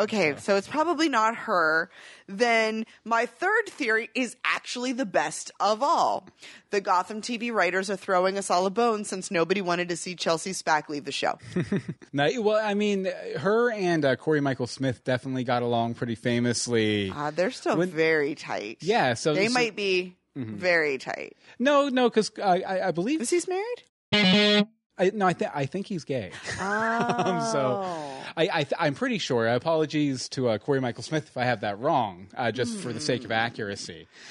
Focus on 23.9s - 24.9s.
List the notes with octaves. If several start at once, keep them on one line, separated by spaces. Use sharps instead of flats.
G#3
F#3
G#3